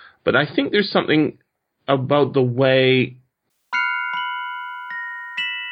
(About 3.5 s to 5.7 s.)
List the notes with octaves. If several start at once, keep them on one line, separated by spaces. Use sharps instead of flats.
B5 F6 F#6 C7 C#7 F7
B5 F#7
A#6
B6 E7 F#7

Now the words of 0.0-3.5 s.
but I think there's something about the way